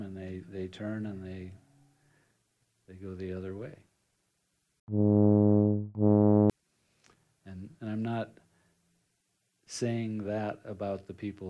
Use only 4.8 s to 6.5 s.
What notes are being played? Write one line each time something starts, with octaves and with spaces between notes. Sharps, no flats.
G#2
G#2